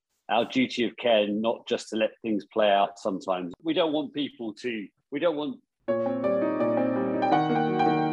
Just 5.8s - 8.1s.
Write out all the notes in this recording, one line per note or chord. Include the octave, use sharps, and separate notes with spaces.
A#2 C#5
C4
G3 D5
D#4
A#2 D5
C4
G3
D#4
G5
D#3 F#5
A#3
G5
F#3
G5
D#3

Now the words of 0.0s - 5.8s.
our duty of care not just to let things play out. Sometimes we don't want people to we don't want